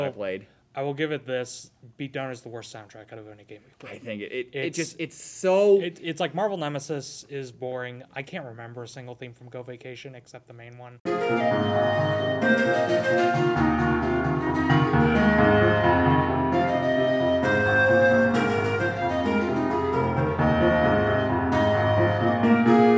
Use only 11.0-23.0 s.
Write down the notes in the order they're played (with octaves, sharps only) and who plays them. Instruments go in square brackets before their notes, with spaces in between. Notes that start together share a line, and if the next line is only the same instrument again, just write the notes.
[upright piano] F3 [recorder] G#4
[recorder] A#4
[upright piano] A#2
[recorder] F5
D#5
[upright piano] G#2
G#1
D#3
C3
[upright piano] A#3 [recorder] C5
[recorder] C5
[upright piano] A#2
[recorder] D#5
[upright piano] F3 [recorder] D#5
[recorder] C5
[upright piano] A#2
[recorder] F4
[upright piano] D#3 [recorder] F4
[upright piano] D#2 [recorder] F4
[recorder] D#4
[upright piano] D#3 [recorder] F4
[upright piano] C3 [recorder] F4
[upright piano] D#3 [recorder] F4
[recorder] D#4
[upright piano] F2
[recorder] D#4
[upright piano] D#3 [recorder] F4
[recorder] G#4
[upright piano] D#2
[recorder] A#4
[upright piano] G#3 [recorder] D#5
[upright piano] G#2
F3
F2
D#3
C3
[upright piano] F3 [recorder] F5
[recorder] D#5
[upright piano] C3
[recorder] D#5
[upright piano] C3
F2
[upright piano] G#2 [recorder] C5
[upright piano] G#1
A#2
A#1
[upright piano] G#2 [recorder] A#4
[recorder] A#4
[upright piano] G#1
[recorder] A#4
[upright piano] F3 [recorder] C5
[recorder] F5
[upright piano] F2
[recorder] D#5
[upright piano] G#3 [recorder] A#4
[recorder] F4
[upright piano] C3
[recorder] D#4
[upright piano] F2 [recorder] G#4
[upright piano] F1 [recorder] A#4
[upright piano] D#3 [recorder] A#4 C5
[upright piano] D#2 [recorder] D#5
[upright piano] F3
G#2
C3
F2
[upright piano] G#2 [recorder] D#5
[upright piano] G#1
F3
A#2
[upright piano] A#3 [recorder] A#4
[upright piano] A#2 [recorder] G#4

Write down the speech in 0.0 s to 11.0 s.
that I played. I will give it this: Beatdown is the worst soundtrack out of any game we I played. think it it, it It's- just it's so It, it's like Marvel Nemesis is boring. I can't remember a single theme from Go Vacation except the main one.